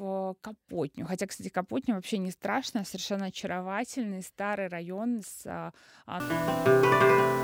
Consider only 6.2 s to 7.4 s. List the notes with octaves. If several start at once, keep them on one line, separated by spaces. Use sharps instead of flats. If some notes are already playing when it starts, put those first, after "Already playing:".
Already playing: B2 D4
E3
C4
C3
A3 B4
D5
C3 C5
B4
C4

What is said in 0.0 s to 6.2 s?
э, Капотню. Хотя, кстати, Капотня вообще не страшно, а совершенно очаровательный старый район с а, а,